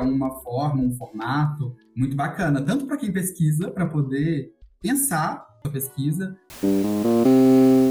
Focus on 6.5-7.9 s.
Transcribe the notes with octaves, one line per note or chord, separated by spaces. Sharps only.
G2
G#2
A#2
C3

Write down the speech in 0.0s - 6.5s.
uma forma, um formato muito bacana, tanto para quem pesquisa, para poder pensar a pesquisa